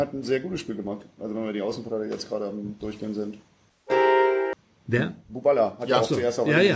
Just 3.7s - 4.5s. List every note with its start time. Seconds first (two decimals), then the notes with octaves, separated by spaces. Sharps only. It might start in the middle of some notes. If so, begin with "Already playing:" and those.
3.90 E4 G4 G#4 A#4 C5